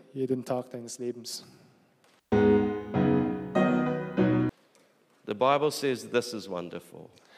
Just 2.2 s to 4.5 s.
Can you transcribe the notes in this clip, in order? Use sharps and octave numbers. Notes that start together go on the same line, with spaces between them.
G#2 G#3 B3
F#2 C#3 B3 D#4
D#3 F#3 B3 D#4 D#5
B4
B2 F#3 D#4 B4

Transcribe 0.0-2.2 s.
jeden Tag deines Lebens.